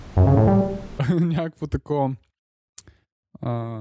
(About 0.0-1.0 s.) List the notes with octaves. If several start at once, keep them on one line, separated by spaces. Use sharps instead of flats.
F#2
C#3
A2
G3